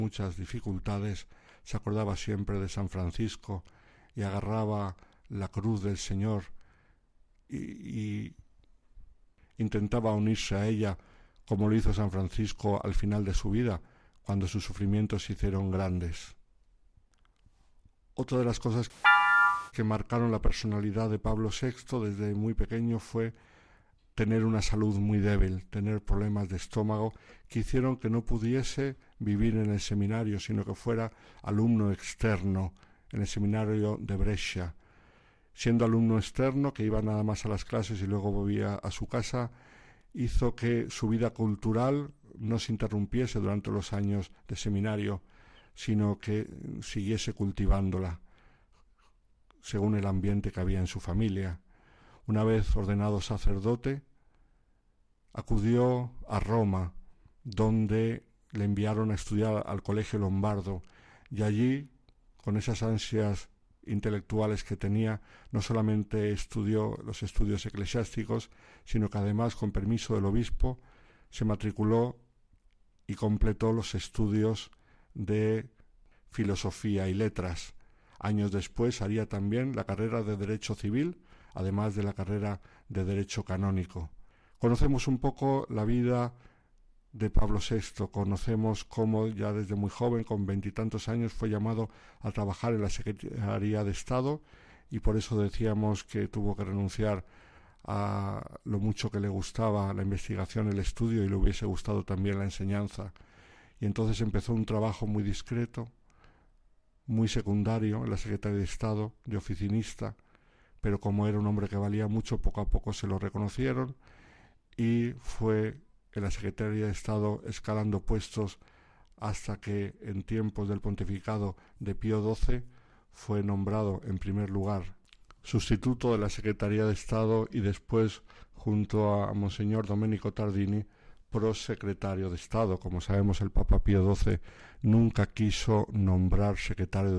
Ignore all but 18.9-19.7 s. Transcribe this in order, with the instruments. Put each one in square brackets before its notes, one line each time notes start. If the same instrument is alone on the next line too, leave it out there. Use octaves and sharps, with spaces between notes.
[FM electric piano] G#5 B5 D6 F6 A6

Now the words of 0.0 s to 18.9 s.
muchas dificultades, se acordaba siempre de San Francisco y agarraba la cruz del Señor y, intentaba unirse a ella como lo hizo San Francisco al final de su vida, cuando sus sufrimientos se hicieron grandes. Otra de las cosas